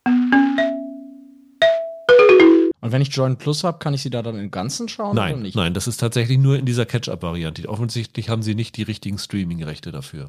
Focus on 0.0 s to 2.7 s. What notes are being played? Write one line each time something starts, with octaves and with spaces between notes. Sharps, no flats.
B3
C#4
E5
E5
B4
G#4
F#4
E4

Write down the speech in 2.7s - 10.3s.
Und wenn ich Join Plus habe, kann ich sie da dann im Ganzen schauen oder Nein, nicht? nein, das ist tatsächlich nur in dieser Catch-up-Variante. Offensichtlich haben sie nicht die richtigen Streaming-Rechte dafür.